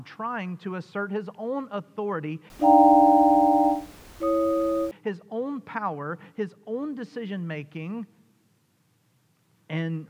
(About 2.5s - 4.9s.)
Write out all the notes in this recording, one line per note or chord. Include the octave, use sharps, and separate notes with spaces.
D4 D#4 D5 F5 G5 A#5
E4 C#5 D#6